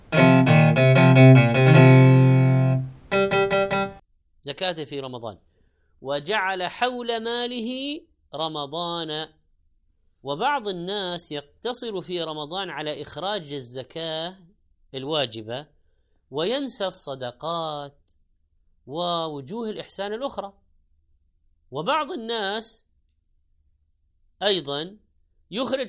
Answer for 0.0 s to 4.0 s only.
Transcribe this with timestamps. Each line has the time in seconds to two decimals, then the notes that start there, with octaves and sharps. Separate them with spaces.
0.13 D#3
0.17 C3 F3
0.47 A#2 D#3
0.76 C3
0.96 C3 F3
1.16 C3
1.35 A#2
1.55 C3
1.66 D#3
1.74 C3 F3
3.12 G3
3.31 G3
3.51 G3
3.71 G3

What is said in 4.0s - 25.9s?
زكاته في رمضان. وجعل حول ماله رمضان وبعض الناس يقتصر في رمضان على إخراج الزكاة الواجبة وينسى الصدقات ووجوه الإحسان الأخرى. وبعض الناس أيضا يخرج